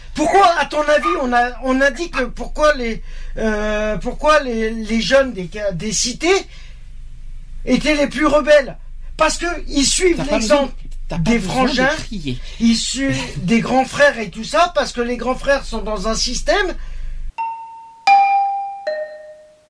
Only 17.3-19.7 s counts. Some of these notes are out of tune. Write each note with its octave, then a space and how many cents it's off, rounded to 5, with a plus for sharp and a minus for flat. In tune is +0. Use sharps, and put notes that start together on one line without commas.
A#5 -45
G5 +25
D#5 -25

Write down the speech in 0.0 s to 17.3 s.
Pourquoi, à ton avis, on a on a dit que pourquoi les euh, pourquoi les, les jeunes des des cités étaient les plus rebelles? Parce que ils suivent l'exemple des frangins, de suivent des grands frères et tout ça, parce que les grands frères sont dans un système